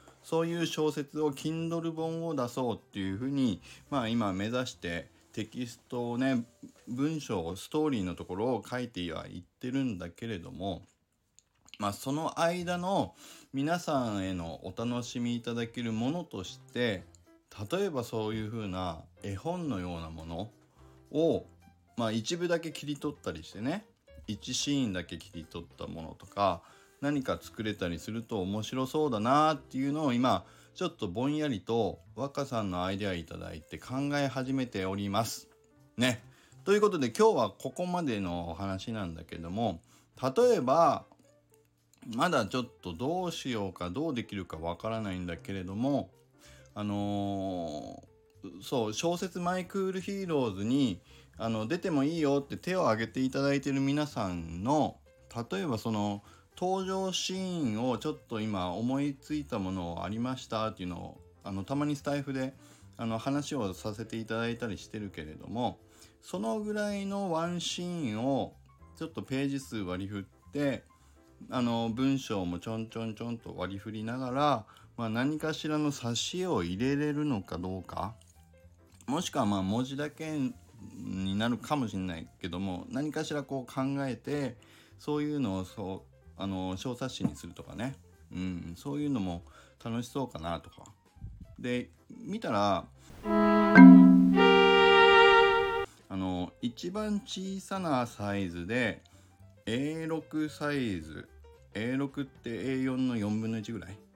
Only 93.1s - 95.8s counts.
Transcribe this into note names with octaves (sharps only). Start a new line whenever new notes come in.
G#3 E4
F#3 C4
G4 A#4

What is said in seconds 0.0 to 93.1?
そういう小説を Kindle 本を出そうっていうふうにまあ今目指してテキストをね 文章をストーリーのところを書いてはいってるんだけれどもまあその間の皆さんへのお楽しみいただけるものとして例えばそういう風な絵本のようなものを、まあ、一部だけ切り取ったりしてね 1シーンだけ切り取ったものとか 何か作れたりすると面白そうだなっていうのを今ちょっとぼんやりとワカさんのアイデアいただいて考え始めております。ね。ということで今日はここまでのお話なんだけども例えばまだちょっとどうしようかどうできるかわからないんだけれどもあのー、そう小説「マイクリプトヒーローズに」あの出てもいいよって手を挙げていただいてる皆さんの例えばその登場シーンをちょっと今思いついたものありましたっていうのをあのたまにスタイフであの話をさせていただいたりしてるけれどもそのぐらいのワンシーンをちょっとページ数割り振ってあの文章もちょんちょんちょんと割り振りながらまあ、何かしらの挿絵を入れれるのかどうか。もしくはまあ文字だけになるかもしれないけども何かしらこう考えてそういうのをそうあの小冊子にするとかね、うん、そういうのも楽しそうかなとか。で見たら